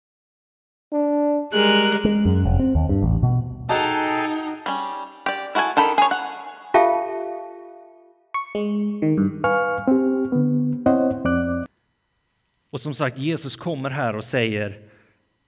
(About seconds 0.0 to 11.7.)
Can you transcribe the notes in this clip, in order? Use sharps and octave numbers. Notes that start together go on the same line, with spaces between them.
D4
G3 G#3 G#4 A#4 F#6
G#3
F#2
F1
C4
D#2
G2
A1
B2
D#4 F#4 G#4 A4 D#5 G5 A5 A#5
G3 C#4
G4 D5
E4 F#4 A4 F5 G#5
D#3 A4 G5 B5
G#4 C#5
F#5
F4 G4 A4 E5 F5 A5
C#6
G#3
D#3
G2
B4 F5 G#5 C#6 F6
C4 G4
D3 B3
C4 E4 C5 C#5 D#5 F#5
F2 C4 D5 D6 F#6